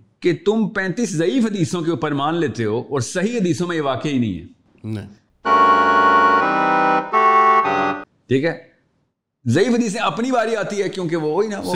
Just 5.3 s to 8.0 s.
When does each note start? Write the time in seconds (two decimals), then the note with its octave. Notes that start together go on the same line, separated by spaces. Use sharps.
5.45 G2 A3 C#4 F#4 A#4 F#6
6.40 E3 G3 C4 D#4 B4
7.13 A3 F#4 G4 A4
7.64 G2 C#3 F#3 D4 G4 D#6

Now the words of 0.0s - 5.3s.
کہ تم پینتیس ضعیف حدیثوں کے اوپر مان لیتے ہو اور صحیح حدیثوں میں یہ واقع ہی نہیں ہے۔